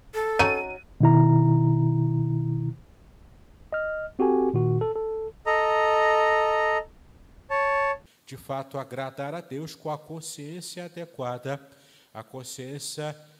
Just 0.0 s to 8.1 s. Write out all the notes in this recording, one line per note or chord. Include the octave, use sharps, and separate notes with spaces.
A4
F#3 C#4 D#4 D#7
B2 D#3 E4 A#5
D#5 F6
C4 F#4 G4 A4 G#5
A#2 D#3 F#4
A4
A4
A4 D#5 A#5
C#5 A5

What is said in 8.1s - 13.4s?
de fato, agradar a Deus com a consciência adequada, a consciência